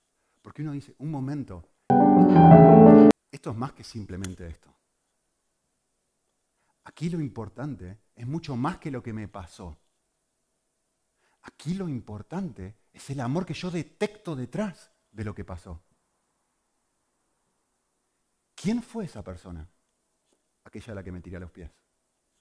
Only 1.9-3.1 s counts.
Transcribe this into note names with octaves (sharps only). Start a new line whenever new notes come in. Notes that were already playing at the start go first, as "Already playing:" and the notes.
Already playing: C#3 G3 B3 F#5 G5
D4
F#3
E2 G5
F#5
C#3 E5
A3
D4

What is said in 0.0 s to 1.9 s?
Porque uno dice, un momento,